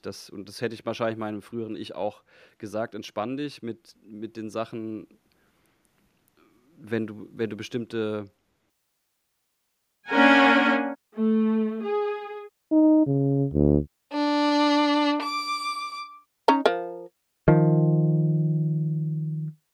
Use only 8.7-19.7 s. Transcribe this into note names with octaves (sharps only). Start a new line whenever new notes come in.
A#3 C#4 D4 A#4 F#5 G#5
A3
G#4
D#4
C#3
D2
D4
D6
C#4 D#4 A#5
F3 A#4
D#3 F3